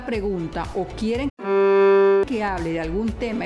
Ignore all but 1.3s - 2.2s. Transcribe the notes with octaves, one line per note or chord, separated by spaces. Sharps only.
G3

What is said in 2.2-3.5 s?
que hable de algún tema